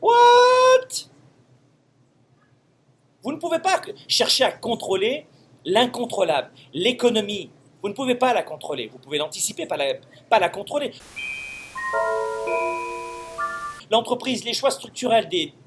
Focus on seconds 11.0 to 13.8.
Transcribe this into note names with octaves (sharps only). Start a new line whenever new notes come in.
D7 D#7 G7
C6 A#6
A4 C#5 E5 A#5 B5 F6
F4 A#4 E5 B5 D7 D#7
D6 F6 A6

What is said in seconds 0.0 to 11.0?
what? Vous ne pouvez pas chercher à contrôler l'incontrôlable, l'économie, vous ne pouvez pas la contrôler. Vous pouvez l'anticiper, pas la, pas la contrôler.